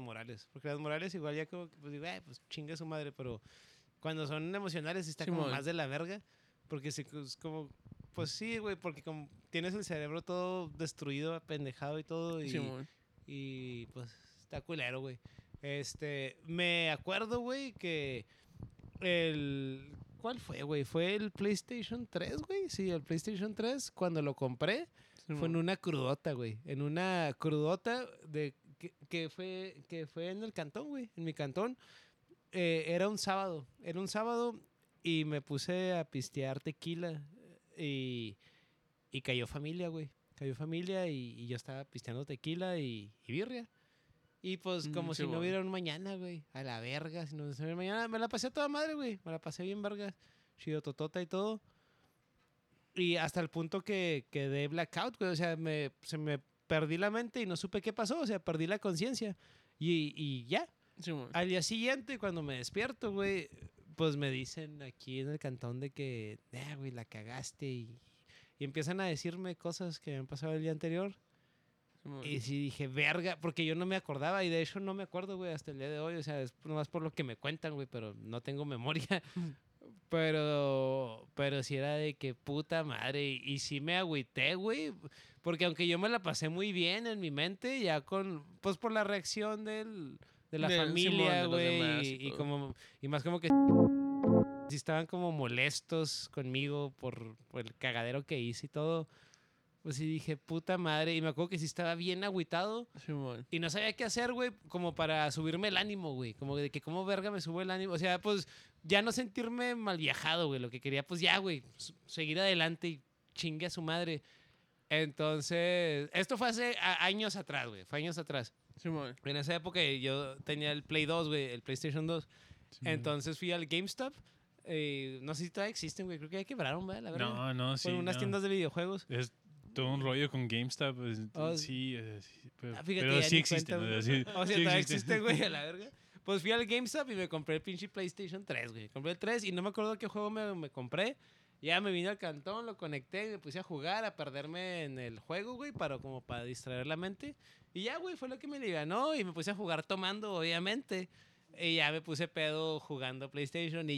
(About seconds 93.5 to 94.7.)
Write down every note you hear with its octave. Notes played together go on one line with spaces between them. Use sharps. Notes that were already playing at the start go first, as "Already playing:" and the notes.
Already playing: C#4
A2 F3 A3 C4
A2 F3 A3 C4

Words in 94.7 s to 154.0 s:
sí estaban como molestos conmigo por, por el cagadero que hice y todo. Pues sí dije, puta madre. Y me acuerdo que sí estaba bien agüitado. Simón. Y no sabía qué hacer, güey, como para subirme el ánimo, güey. Como de que cómo verga me subo el ánimo. O sea, pues ya no sentirme mal viajado, güey. Lo que quería, pues ya, güey, seguir adelante y chingue a su madre. Entonces, esto fue hace años atrás, güey. Fue años atrás. Simón. En esa época yo tenía el Play 2, güey, el PlayStation 2. Entonces fui al GameStop. eh, no sé si todavía existen, güey. Creo que ya quebraron, ¿verdad? La verdad. No, no, sí. Fueron unas no. tiendas de videojuegos. Es todo un rollo con GameStop. pues, Oh, sí, eh, sí, pero, Ah, fíjate, pero sí existen. cuenta, o sea, güey. sí- O sea, sí todavía existen. existen, güey, a la verga. Pues fui al GameStop y me compré el pinche PlayStation 3, güey. Compré el 3 y no me acuerdo qué juego me, me compré. Ya me vine al cantón, lo conecté me puse a jugar, a perderme en el juego, güey, para como para distraer la mente. Y ya, güey, fue lo que me ganó y me puse a jugar tomando, obviamente. Y ya me puse pedo jugando PlayStation y